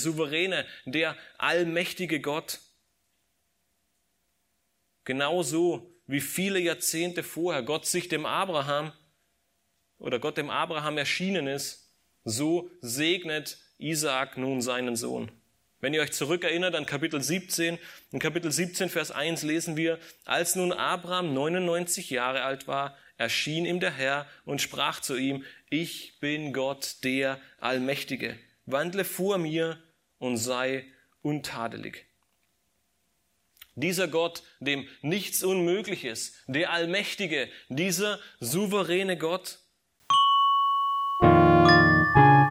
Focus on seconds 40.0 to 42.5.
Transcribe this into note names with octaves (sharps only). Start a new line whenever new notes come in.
C#6 F#7
F2 A#2 D#3 F4
D6 A6
A#2 C#3 D4 G#5